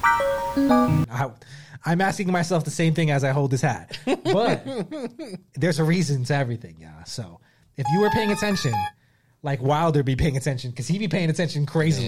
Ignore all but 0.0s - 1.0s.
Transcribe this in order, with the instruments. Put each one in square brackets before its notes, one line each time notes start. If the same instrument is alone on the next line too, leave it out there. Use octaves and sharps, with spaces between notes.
[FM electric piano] A#5 D6 E6 F#6 G6 B6
C#5
A#5
C#4
B3 D#5 G#5 D6
G2 C3 D#3